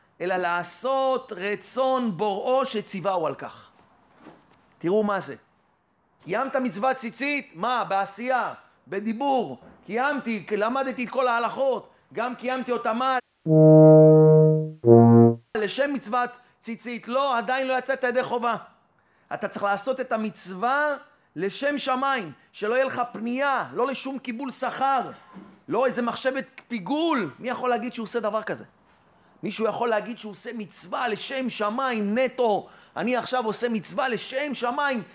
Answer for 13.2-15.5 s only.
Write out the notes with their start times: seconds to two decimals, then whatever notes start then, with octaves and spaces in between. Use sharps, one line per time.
13.47 D#3
14.85 A#2